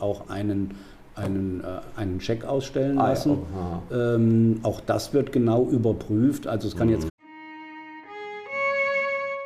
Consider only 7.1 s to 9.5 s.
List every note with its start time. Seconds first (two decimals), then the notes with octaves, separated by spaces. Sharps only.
7.23 D#4
8.07 G#4
8.49 C#5